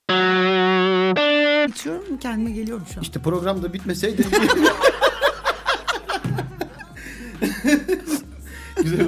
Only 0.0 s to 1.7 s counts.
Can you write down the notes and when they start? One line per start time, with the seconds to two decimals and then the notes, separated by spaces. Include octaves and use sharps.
0.09 F#3
1.17 D4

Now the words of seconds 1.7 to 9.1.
içiyorum kendime geliyorum şu an. İşte program da bitmeseydi güzel